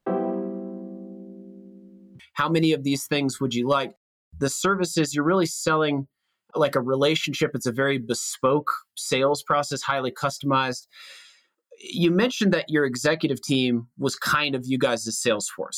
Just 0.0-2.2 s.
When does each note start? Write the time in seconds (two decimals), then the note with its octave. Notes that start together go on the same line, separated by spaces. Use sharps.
0.06 F#3 G3 B3 E4 G4 C5